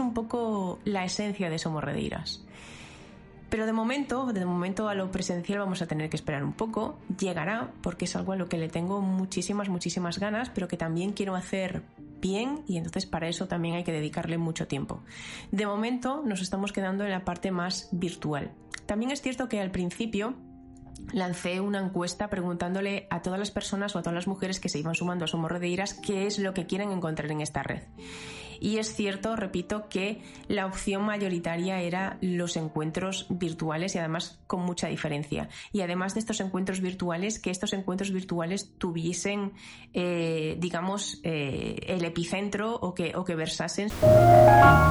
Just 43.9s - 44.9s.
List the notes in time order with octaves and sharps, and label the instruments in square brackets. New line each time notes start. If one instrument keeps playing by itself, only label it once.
[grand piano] C2 A#2 D#5
F5
D#5 F#5
F5 G#5
D#2 D#3 C#6 F6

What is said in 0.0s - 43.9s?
un poco la esencia de Somos Redeiras. Pero de momento, de momento a lo presencial vamos a tener que esperar un poco. Llegará, porque es algo a lo que le tengo muchísimas, muchísimas ganas, pero que también quiero hacer bien y entonces para eso también hay que dedicarle mucho tiempo. De momento nos estamos quedando en la parte más virtual. También es cierto que al principio lancé una encuesta preguntándole a todas las personas o a todas las mujeres que se iban sumando a Somos Redeiras qué es lo que quieren encontrar en esta red. Y es cierto, repito, que la opción mayoritaria era los encuentros virtuales y además con mucha diferencia. Y además de estos encuentros virtuales, que estos encuentros virtuales tuviesen, eh, digamos, eh, el epicentro o que, o que versasen